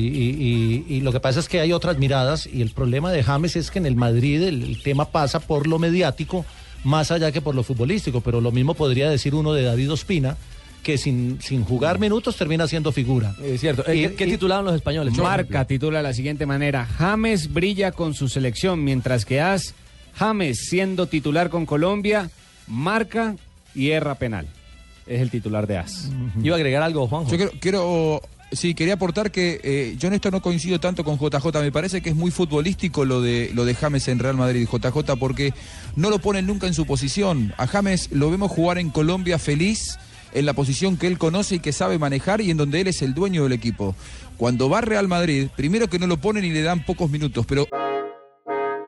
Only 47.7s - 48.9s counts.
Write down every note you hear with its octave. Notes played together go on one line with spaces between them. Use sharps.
C#3 A#3 D#4 G#4
C#3 A#3 D#4 G#4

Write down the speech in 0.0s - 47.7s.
Y, y- y- y lo que pasa es que hay otras miradas. Y el problema de James es que en el Madrid el, el tema pasa por lo mediático más allá que por lo futbolístico. Pero lo mismo podría decir uno de David Ospina, que sin, sin jugar minutos termina siendo figura. Es cierto. Eh, ¿Qué, qué titularon los españoles? Marca titula de la siguiente manera: James brilla con su selección, mientras que As, James siendo titular con Colombia, marca y erra penal. Es el titular de As. Iba a agregar algo, Juanjo. Yo quiero, quiero- sí, quería aportar que eh, yo en esto no coincido tanto con JJ. Me parece que es muy futbolístico lo de, lo de James en Real Madrid, JJ, porque no lo ponen nunca en su posición. A James lo vemos jugar en Colombia feliz en la posición que él conoce y que sabe manejar y en donde él es el dueño del equipo. Cuando va Real Madrid, primero que no lo ponen y le dan pocos minutos, pero